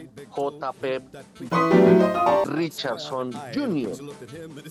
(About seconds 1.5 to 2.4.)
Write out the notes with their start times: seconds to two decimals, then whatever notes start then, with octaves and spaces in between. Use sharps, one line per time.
1.51 E3 B4 C6 C#6 D#6 B6
1.70 F#3 G3 A3 B3 D4 G4
1.86 A2 F#3
1.99 C5 D#5
2.14 F4 D#6
2.26 G4 D5 A5 A#5 C6 C#6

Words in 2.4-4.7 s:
Richardson Jr.,